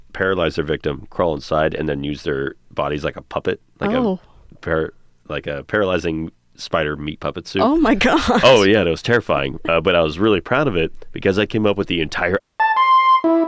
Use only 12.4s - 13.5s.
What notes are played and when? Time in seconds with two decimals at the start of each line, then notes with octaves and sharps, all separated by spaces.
12.60 A5
12.77 C6
13.24 E4